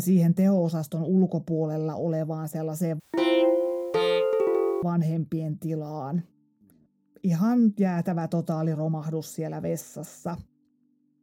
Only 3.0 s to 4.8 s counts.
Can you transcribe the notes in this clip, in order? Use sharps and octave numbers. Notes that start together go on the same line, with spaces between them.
E4
C4 F4
F3 A4
A4
G4
F4
G4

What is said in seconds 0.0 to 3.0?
siihen teho-osaston ulkopuolella olevaan sellaiseen